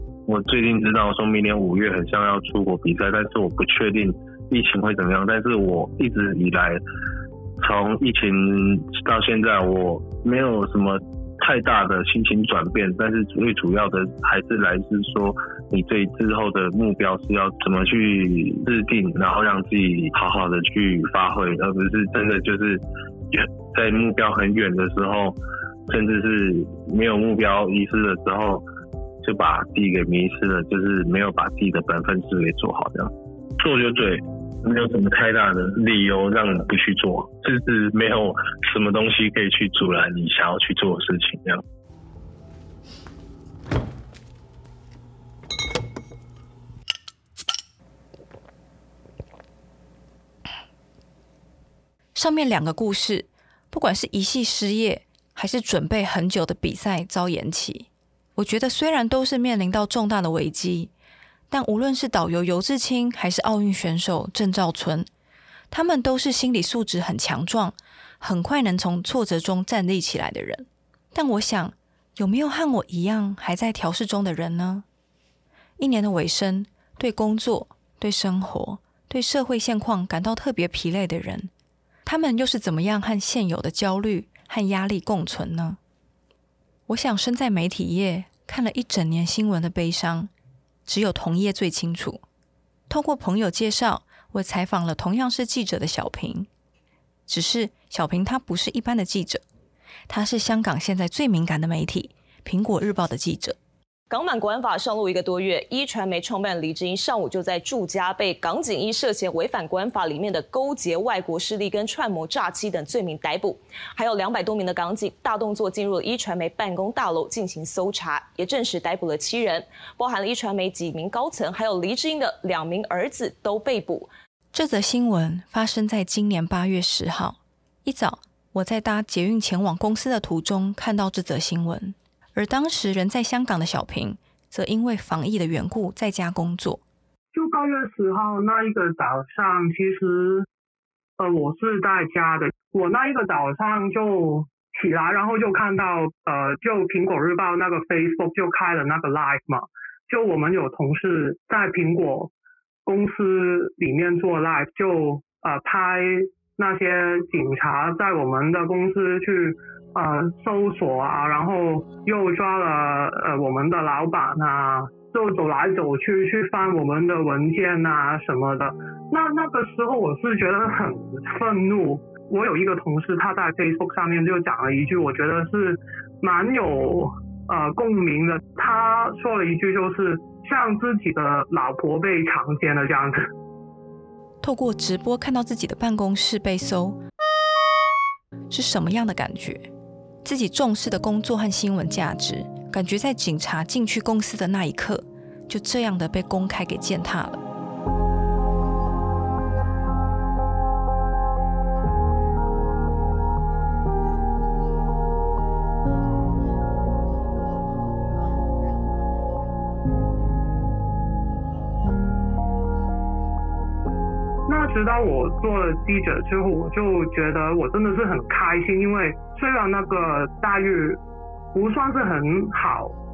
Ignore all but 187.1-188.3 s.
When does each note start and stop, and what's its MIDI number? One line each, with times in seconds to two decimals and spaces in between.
187.20 187.91 75
187.57 188.14 85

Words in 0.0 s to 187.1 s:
我最近知道说明年五月很像要出国比赛，但是我不确定疫情会怎么样。但是我一直以来，从疫情到现在，我没有什么。太大的心情转变，但是最主要的还是来自说，你对之后的目标是要怎么去制定，然后让自己好好的去发挥，而不是真的就是在目标很远的时候，甚至是没有目标遗失了之后，就把自己给迷失了，就是没有把自己的本分事给做好，这样做就对。没有什么太大的理由让你不去做，就是没有什么东西可以去阻拦你想要去做的事情。这样。上面两个故事，不管是一系失业，还是准备很久的比赛遭延期，我觉得虽然都是面临到重大的危机。但无论是导游游志清，还是奥运选手郑兆春，他们都是心理素质很强壮，很快能从挫折中站立起来的人。但我想，有没有和我一样还在调试中的人呢？一年的尾声，对工作、对生活、对社会现况感到特别疲累的人，他们又是怎么样和现有的焦虑和压力共存呢？我想，身在媒体业，看了一整年新闻的悲伤。只有同业最清楚。透过朋友介绍，我采访了同样是记者的小平。只是小平他不是一般的记者，他是香港现在最敏感的媒体《苹果日报》的记者。港版国安法上路一个多月，一传媒创办李志英上午就在住家被港警以涉嫌违反国安法里面的勾结外国势力跟串谋诈欺等罪名逮捕，还有两百多名的港警大动作进入了一传媒办公大楼进行搜查，也证实逮捕了七人，包含了一传媒几名高层，还有李志英的两名儿子都被捕。这则新闻发生在今年八月十号一早，我在搭捷运前往公司的途中看到这则新闻。而当时人在香港的小平，则因为防疫的缘故在家工作。就八月十号那一个早上，其实，呃，我是在家的。我那一个早上就 起来，然后就看到，呃，就苹果日报那个 Facebook 就开了那个 Live 嘛。就我们有同事在苹果 公司里面做 Live，就呃拍 那些警察在我们的公司去。呃，搜索啊，然后又抓了呃我们的老板啊，就走来走去去翻我们的文件啊什么的。那那个时候我是觉得很愤怒。我有一个同事他在 Facebook 上面就讲了一句，我觉得是 蛮有呃共鸣的。他说了一句，就是像自己的老婆被强奸了这样子。透过直播看到自己的办公室被搜，